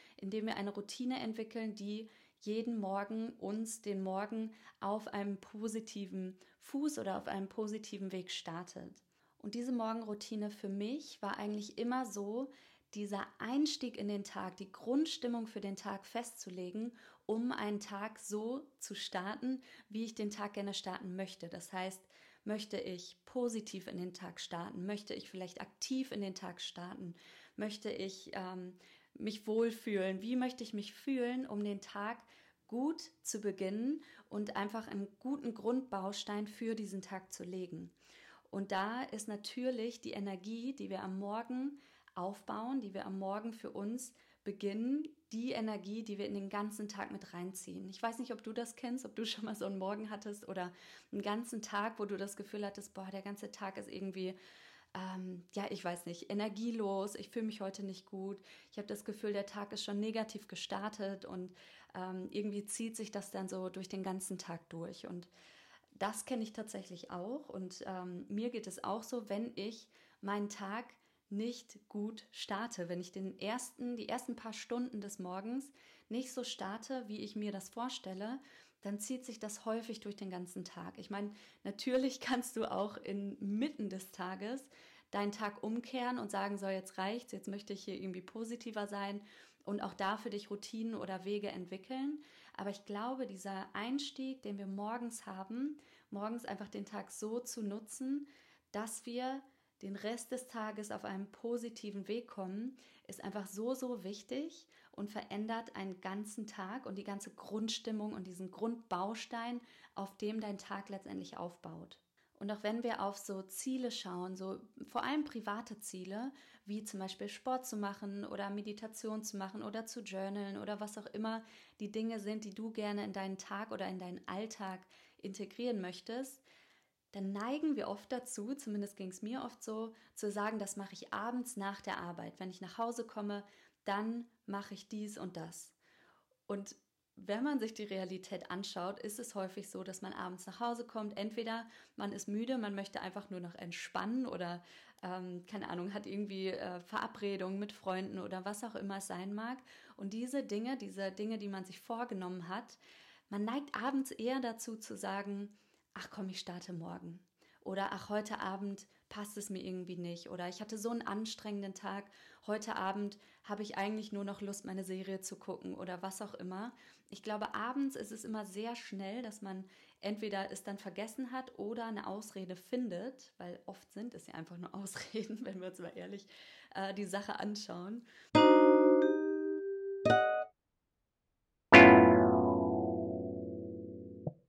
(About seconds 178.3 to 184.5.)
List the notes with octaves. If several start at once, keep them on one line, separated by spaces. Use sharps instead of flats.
D4 D#4 F#4 C5
G4
D#5 F#5
F#2 A2 B3 C#4 E4 F4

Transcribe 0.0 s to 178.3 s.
indem wir eine Routine entwickeln, die jeden Morgen uns den Morgen auf einem positiven Fuß oder auf einem positiven Weg startet. Und diese Morgenroutine für mich war eigentlich immer so, dieser Einstieg in den Tag, die Grundstimmung für den Tag festzulegen, um einen Tag so zu starten, wie ich den Tag gerne starten möchte. Das heißt, möchte ich positiv in den Tag starten? Möchte ich vielleicht aktiv in den Tag starten? Möchte ich ähm, mich wohlfühlen? Wie möchte ich mich fühlen, um den Tag gut zu beginnen und einfach einen guten Grundbaustein für diesen Tag zu legen? Und da ist natürlich die Energie, die wir am Morgen aufbauen, die wir am Morgen für uns beginnen, die Energie, die wir in den ganzen Tag mit reinziehen. Ich weiß nicht, ob du das kennst, ob du schon mal so einen Morgen hattest oder einen ganzen Tag, wo du das Gefühl hattest, boah, der ganze Tag ist irgendwie ähm, ja, ich weiß nicht, energielos, ich fühle mich heute nicht gut, ich habe das Gefühl, der Tag ist schon negativ gestartet und ähm, irgendwie zieht sich das dann so durch den ganzen Tag durch. Und das kenne ich tatsächlich auch und ähm, mir geht es auch so, wenn ich meinen Tag nicht gut starte, wenn ich den ersten, die ersten paar Stunden des Morgens nicht so starte, wie ich mir das vorstelle, dann zieht sich das häufig durch den ganzen Tag. Ich meine, natürlich kannst du auch inmitten des Tages deinen Tag umkehren und sagen, so jetzt reicht's, jetzt möchte ich hier irgendwie positiver sein und auch da für dich Routinen oder Wege entwickeln. Aber ich glaube, dieser Einstieg, den wir morgens haben, morgens einfach den Tag so zu nutzen, dass wir den Rest des Tages auf einem positiven Weg kommen, ist einfach so, so wichtig und verändert einen ganzen Tag und die ganze Grundstimmung und diesen Grundbaustein, auf dem dein Tag letztendlich aufbaut. Und auch wenn wir auf so Ziele schauen, so vor allem private Ziele, wie zum Beispiel Sport zu machen oder Meditation zu machen oder zu journalen oder was auch immer die Dinge sind, die du gerne in deinen Tag oder in deinen Alltag integrieren möchtest, dann neigen wir oft dazu, zumindest ging es mir oft so, zu sagen, das mache ich abends nach der Arbeit. Wenn ich nach Hause komme, dann mache ich dies und das. Und wenn man sich die Realität anschaut, ist es häufig so, dass man abends nach Hause kommt. Entweder man ist müde, man möchte einfach nur noch entspannen oder, ähm, keine Ahnung, hat irgendwie äh, Verabredungen mit Freunden oder was auch immer es sein mag. Und diese Dinge, diese Dinge, die man sich vorgenommen hat, man neigt abends eher dazu zu sagen, ach komm, ich starte morgen. Oder ach, heute Abend passt es mir irgendwie nicht. Oder ich hatte so einen anstrengenden Tag. Heute Abend habe ich eigentlich nur noch Lust, meine Serie zu gucken oder was auch immer. Ich glaube, abends ist es immer sehr schnell, dass man entweder es dann vergessen hat oder eine Ausrede findet, weil oft sind es ja einfach nur Ausreden, wenn wir uns mal ehrlich äh, die Sache anschauen.